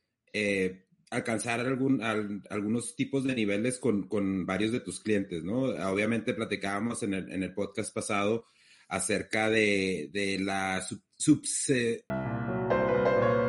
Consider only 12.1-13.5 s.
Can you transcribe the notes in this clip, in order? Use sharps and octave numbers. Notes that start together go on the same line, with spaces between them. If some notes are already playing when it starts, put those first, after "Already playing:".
Already playing: C2 E5
A#2
F#3
C2 C5
B4
C2
C5
A#2
C#5